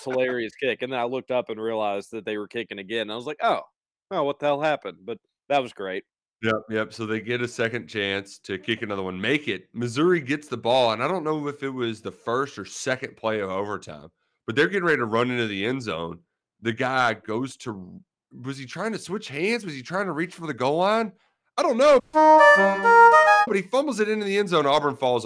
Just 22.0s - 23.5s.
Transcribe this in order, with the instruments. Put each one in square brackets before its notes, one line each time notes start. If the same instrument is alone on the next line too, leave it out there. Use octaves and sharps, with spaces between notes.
[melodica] D#4
D5
G3
A#4
D#5
G#5